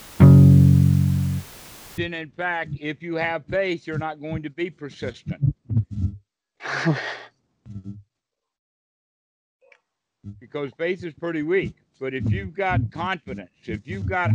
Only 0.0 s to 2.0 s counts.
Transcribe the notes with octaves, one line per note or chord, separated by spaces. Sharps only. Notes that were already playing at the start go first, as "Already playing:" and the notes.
F#2 C#3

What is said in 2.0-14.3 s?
in fact, if you have faith, you're not going to be persistent. because faith is pretty weak. But if you've got confidence, if you've got,